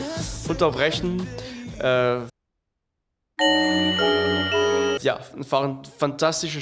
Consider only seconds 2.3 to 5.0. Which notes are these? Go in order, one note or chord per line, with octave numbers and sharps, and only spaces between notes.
F#2 D4 D#4 C#5 F#5 A5 A#6 F#7
G#4 B4 E5 G#5 F6
C#4 G#4 A#4 E5 B5 E7